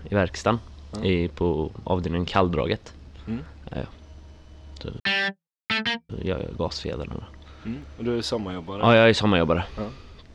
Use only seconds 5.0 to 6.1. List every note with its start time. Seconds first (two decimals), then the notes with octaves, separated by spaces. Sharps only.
5.06 G3
5.71 A3
5.86 A#3